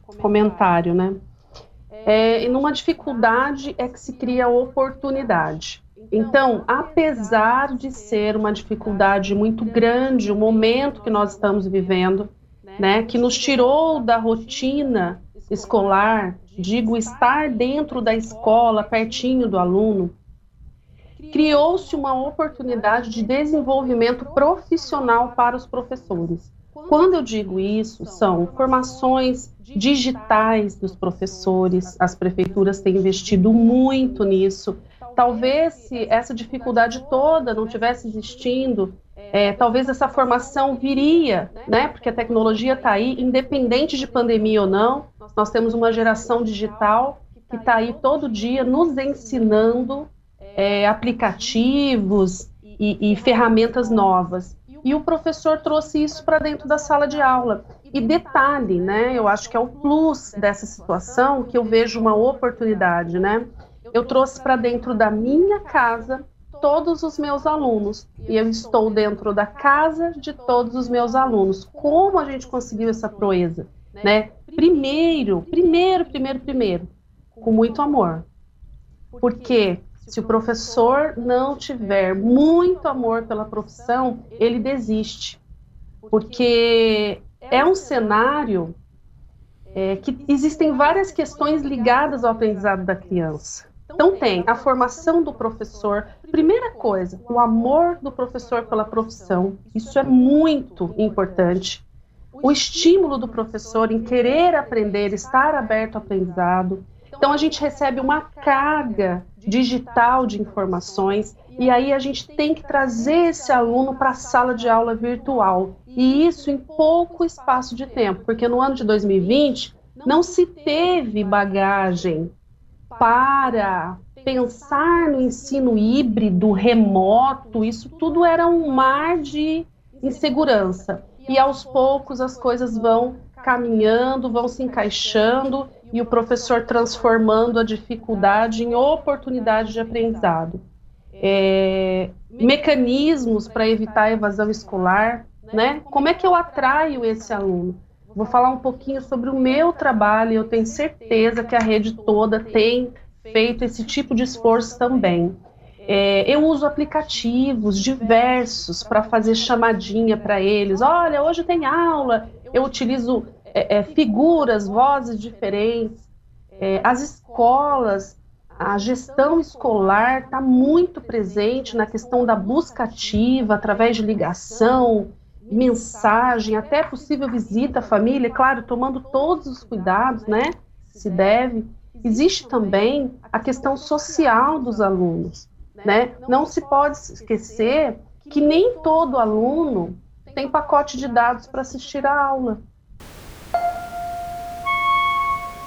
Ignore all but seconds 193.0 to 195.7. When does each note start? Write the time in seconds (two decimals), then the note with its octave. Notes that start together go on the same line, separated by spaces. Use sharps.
193.54 F5
194.66 C#6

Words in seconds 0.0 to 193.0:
comentário, né? É, e numa dificuldade é que se cria oportunidade. Então, apesar de ser uma dificuldade muito grande, o momento que nós estamos vivendo, né, que nos tirou da rotina escolar, digo, estar dentro da escola, pertinho do aluno, criou-se uma oportunidade de desenvolvimento profissional para os professores. Quando eu digo isso, são formações digitais dos professores, as prefeituras têm investido muito nisso. Talvez se essa dificuldade toda não tivesse existindo, é, talvez essa formação viria, né? Porque a tecnologia está aí, independente de pandemia ou não, nós temos uma geração digital que está aí todo dia nos ensinando é, aplicativos e, e ferramentas novas. E o professor trouxe isso para dentro da sala de aula. E detalhe, né? Eu acho que é o plus dessa situação que eu vejo uma oportunidade, né? Eu trouxe para dentro da minha casa todos os meus alunos e eu estou dentro da casa de todos os meus alunos. Como a gente conseguiu essa proeza, né? Primeiro, primeiro, primeiro, primeiro, com muito amor. Porque se o professor não tiver muito amor pela profissão, ele desiste. Porque é um cenário é, que existem várias questões ligadas ao aprendizado da criança. Então tem a formação do professor. Primeira coisa, o amor do professor pela profissão. Isso é muito importante. O estímulo do professor em querer aprender, estar aberto ao aprendizado. Então a gente recebe uma carga digital de informações e aí a gente tem que trazer esse aluno para a sala de aula virtual. E isso em pouco espaço de tempo, porque no ano de 2020 não se teve bagagem para pensar no ensino híbrido, remoto, isso tudo era um mar de insegurança. E aos poucos as coisas vão caminhando, vão se encaixando e o professor transformando a dificuldade em oportunidade de aprendizado. É, mecanismos para evitar a evasão escolar, né? Como é que eu atraio esse aluno? Vou falar um pouquinho sobre o meu trabalho, eu tenho certeza que a rede toda tem feito esse tipo de esforço também. É, eu uso aplicativos diversos para fazer chamadinha para eles. Olha, hoje tem aula. Eu utilizo é, é, figuras, vozes diferentes. É, as escolas, a gestão escolar está muito presente na questão da busca ativa, através de ligação, mensagem, até possível visita à família, claro, tomando todos os cuidados, né? Se deve. Existe também a questão social dos alunos, né? Não se pode esquecer que nem todo aluno tem pacote de dados para assistir a aula.